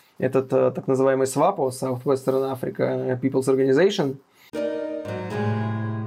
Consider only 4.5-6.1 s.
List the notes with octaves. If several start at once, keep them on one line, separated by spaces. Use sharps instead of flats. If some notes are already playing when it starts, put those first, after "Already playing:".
D#4 A#4 D5 D#5
G#2 F#3
A2 C3 G#3 E4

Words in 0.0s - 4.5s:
этот э, так называемый SWAPO, Southwestern Africa People's Organization.